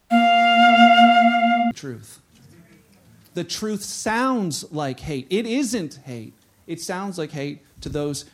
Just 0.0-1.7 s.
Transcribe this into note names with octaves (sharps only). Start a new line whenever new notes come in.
A#3 F5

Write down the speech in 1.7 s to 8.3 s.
truth. The truth sounds like hate. It isn't hate. It sounds like hate to those